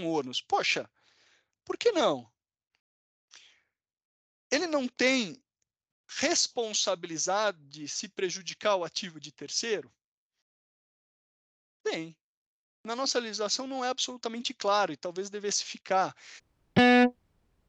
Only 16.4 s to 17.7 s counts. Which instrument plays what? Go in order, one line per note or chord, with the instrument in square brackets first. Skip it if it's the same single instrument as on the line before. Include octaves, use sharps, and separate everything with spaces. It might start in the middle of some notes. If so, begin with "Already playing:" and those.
[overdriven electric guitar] B3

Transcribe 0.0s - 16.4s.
ônus. Poxa, por que não? Ele não tem responsabilidade de se prejudicar o ativo de terceiro? Tem. Na nossa legislação não é absolutamente claro e talvez devesse ficar,